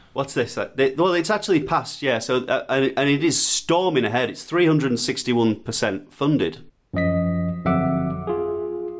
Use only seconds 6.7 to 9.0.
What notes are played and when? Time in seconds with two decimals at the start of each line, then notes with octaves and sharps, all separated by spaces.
6.94 F#2 F3 D#5 B6
7.65 G1 F2 F#3 E5 F#5 D6
8.27 F4 G#4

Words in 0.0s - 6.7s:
What's this? Uh, well, it's actually passed, yeah. So, uh, and, and it is storming ahead. It's 361% funded.